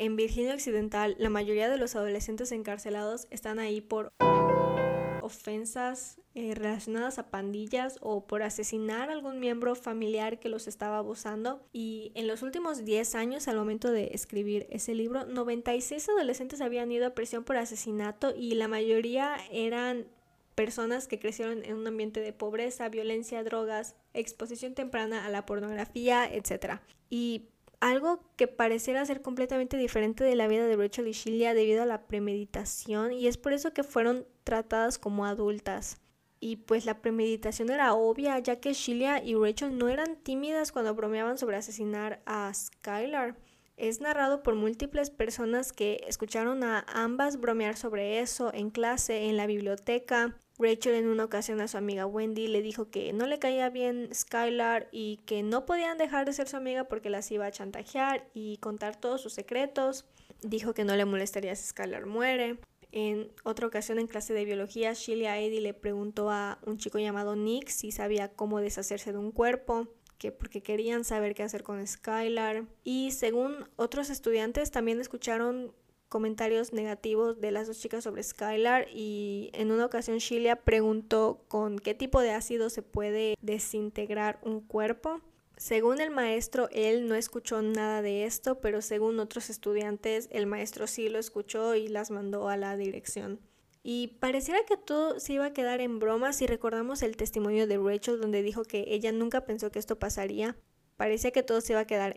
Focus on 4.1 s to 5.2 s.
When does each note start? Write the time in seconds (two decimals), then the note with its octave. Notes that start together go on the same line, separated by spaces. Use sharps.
4.20 D2 C3 E3 G3 B4
4.48 C5
4.77 C5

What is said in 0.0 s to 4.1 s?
en Virginia Occidental la mayoría de los adolescentes encarcelados están ahí por